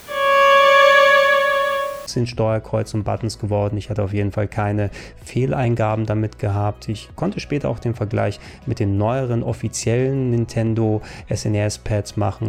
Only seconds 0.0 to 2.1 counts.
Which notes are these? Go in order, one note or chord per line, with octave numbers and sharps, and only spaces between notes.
C#5 D5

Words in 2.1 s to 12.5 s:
sind Steuerkreuz und Buttons geworden. Ich hatte auf jeden Fall keine Fehleingaben damit gehabt. Ich konnte später auch den Vergleich mit den neueren offiziellen Nintendo SNES Pads machen.